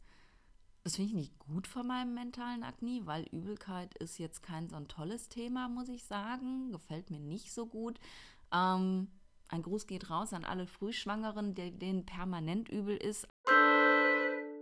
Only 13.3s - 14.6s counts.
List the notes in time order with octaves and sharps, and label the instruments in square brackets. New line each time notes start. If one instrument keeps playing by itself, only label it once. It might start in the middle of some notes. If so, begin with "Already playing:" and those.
[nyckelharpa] D4 A4 [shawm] B4 [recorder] C5 [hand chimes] C6 E6 G6